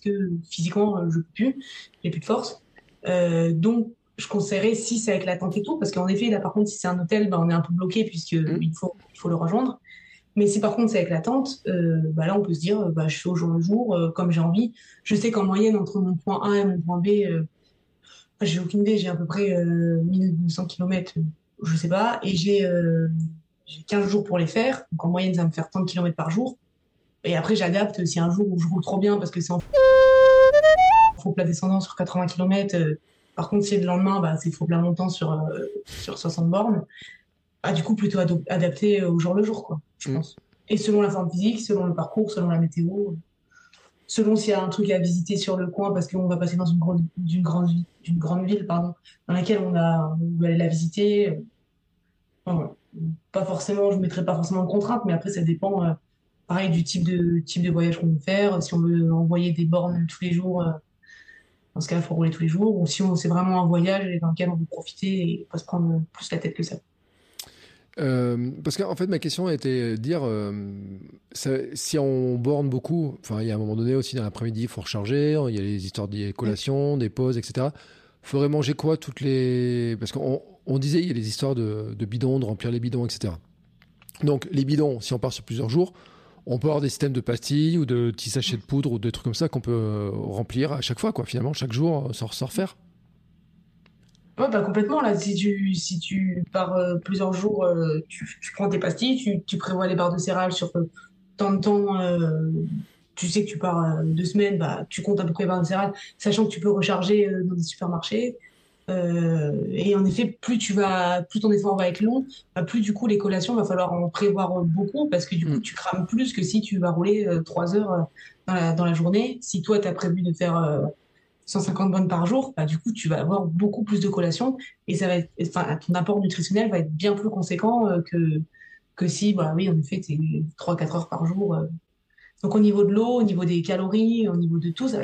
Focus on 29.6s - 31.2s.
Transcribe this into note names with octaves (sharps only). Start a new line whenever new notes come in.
D5
C5
D5
D#5
F#5
A5